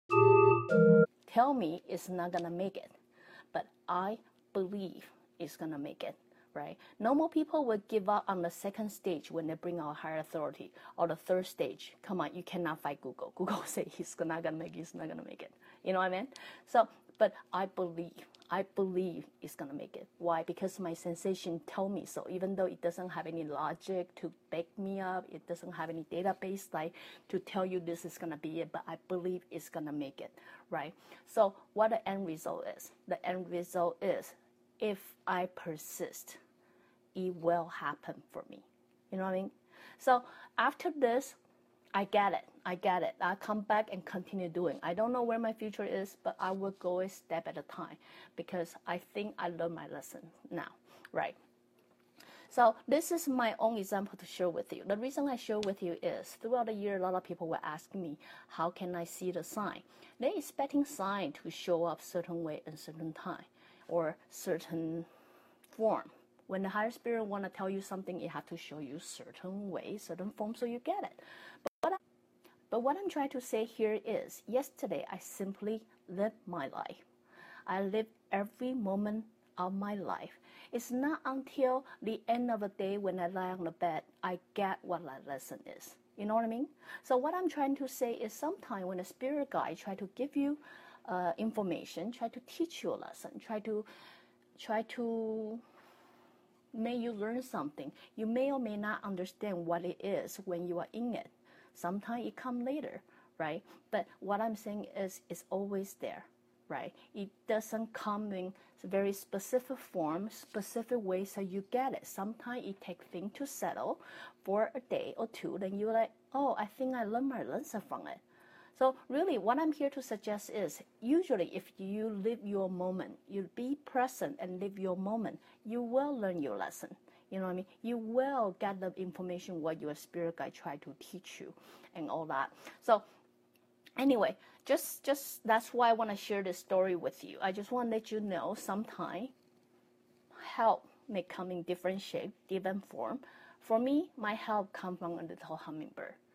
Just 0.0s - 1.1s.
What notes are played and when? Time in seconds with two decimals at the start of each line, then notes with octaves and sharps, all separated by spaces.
0.11 A#2 G4 G#4 A5
0.71 E3 F3 G#3 A#4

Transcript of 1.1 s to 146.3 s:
Tell me it's not gonna make it, but I believe it's gonna make it, right? Normal people would give up on the second stage when they bring out higher authority, or the third stage. Come on, you cannot fight Google. Google say he's not gonna make it. He's not gonna make it. You know what I mean? So, but I believe I believe it's gonna make it. Why? Because my sensation tell me so. Even though it doesn't have any logic to back me up, it doesn't have any database like to tell you this is gonna be it. But I believe it's gonna make it, right? So what the end result is? The end result is if I persist, it will happen for me. You know what I mean? So after this, I get it. I get it. I come back and continue doing. I don't know where my future is, but I will go a step at a time because I think I learned my lesson now, right? So this is my own example to share with you. The reason I share with you is throughout the year, a lot of people were asking me, how can I see the sign? They're expecting sign to show up certain way and certain time or certain form. When the higher spirit want to tell you something, it have to show you certain way, certain form, so you get it. But what, I'm trying to say here is, yesterday I simply lived my life. I lived every moment of my life. It's not until the end of the day when I lie on the bed I get what that lesson is. You know what I mean? So what I'm trying to say is, sometimes when a spirit guide try to give you uh, information, try to teach you a lesson, try to try to make you learn something. You may or may not understand what it is when you are in it. Sometimes it come later, right? But what I'm saying is, it's always there, right? It doesn't come in very specific form, specific way, so you get it. Sometimes it takes things to settle for a day or two. Then you're like, oh, I think I learned my lesson from it. So really what I'm here to suggest is usually if you live your moment, you be present and live your moment, you will learn your lesson. You know what I mean? You will get the information what your spirit guide try to teach you and all that. So anyway, just just that's why I want to share this story with you. I just want to let you know sometime help may come in different shape, different form. For me, my help come from a little hummingbird,